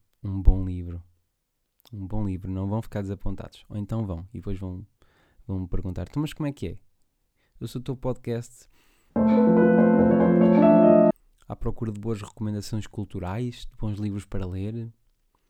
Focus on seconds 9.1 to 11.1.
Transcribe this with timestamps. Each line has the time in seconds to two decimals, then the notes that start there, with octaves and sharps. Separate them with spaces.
9.16 A3 C5
9.32 C4 B4
9.47 F3
9.57 B4
9.62 F3
9.78 A3 C5
9.93 C4
9.99 C5
10.10 F3 C#5
10.20 C5
10.25 F3
10.40 A3 C#5
10.57 D4
10.62 E5
10.72 F3
10.83 F3 D#5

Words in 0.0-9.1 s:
um bom livro. Um bom livro, não vão ficar desapontados. Ou então vão, e depois vão, vão me perguntar: então, mas como é que é? Eu sou o teu podcast